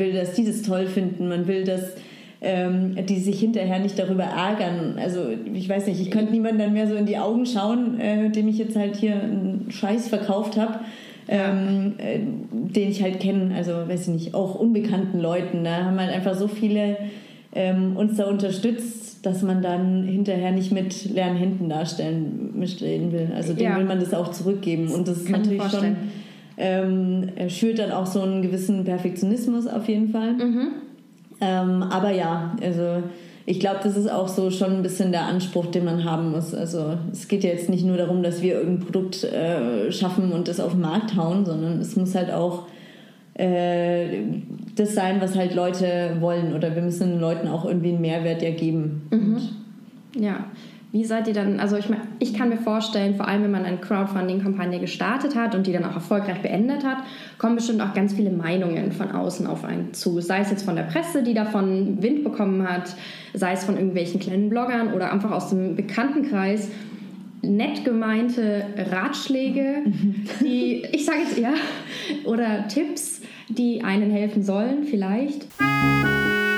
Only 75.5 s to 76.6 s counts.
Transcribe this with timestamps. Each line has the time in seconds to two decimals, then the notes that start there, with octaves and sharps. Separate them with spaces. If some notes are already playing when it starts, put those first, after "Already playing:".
75.60 C#3 G#4
75.81 C#2
76.03 G#3 F#4
76.25 G#3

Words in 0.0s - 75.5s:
will, dass die das toll finden. Man will, dass ähm, die sich hinterher nicht darüber ärgern. Also ich weiß nicht, ich könnte niemandem dann mehr so in die Augen schauen, äh, dem ich jetzt halt hier einen Scheiß verkauft habe ähm, äh, den ich halt kenne, also weiß ich nicht, auch unbekannten Leuten. Da haben halt einfach so viele ähm, uns da unterstützt, dass man dann hinterher nicht mit leeren Händen darstellen reden will. Also dem ja. will man das auch zurückgeben. Und das ist natürlich schon ähm, schürt dann auch so einen gewissen Perfektionismus auf jeden Fall. Mhm. Ähm, aber ja, also ich glaube, das ist auch so schon ein bisschen der Anspruch, den man haben muss. Also es geht ja jetzt nicht nur darum, dass wir irgendein Produkt äh, schaffen und das auf den Markt hauen, sondern es muss halt auch äh, das sein, was halt Leute wollen. Oder wir müssen den Leuten auch irgendwie einen Mehrwert ja geben. Mhm. Ja, wie seid ihr dann, also ich ich kann mir vorstellen, vor allem wenn man eine Crowdfunding-Kampagne gestartet hat und die dann auch erfolgreich beendet hat, kommen bestimmt auch ganz viele Meinungen von außen auf einen zu. Sei es jetzt von der Presse, die davon Wind bekommen hat, sei es von irgendwelchen kleinen Bloggern oder einfach aus dem Bekanntenkreis. Nett gemeinte Ratschläge, die, ich sage jetzt ja, oder Tipps, die einen helfen sollen, vielleicht,